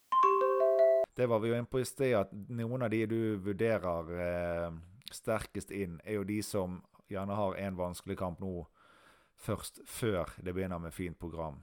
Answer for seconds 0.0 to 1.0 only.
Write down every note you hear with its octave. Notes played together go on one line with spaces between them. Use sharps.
C6
G4 C#6
C5
E5
E5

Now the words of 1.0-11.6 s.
det var vi jo inne på i sted, at noen av de du vurderer eh, sterkest inn, er jo de som gjerne har en vanskelig kamp nå først før det begynner med fint program.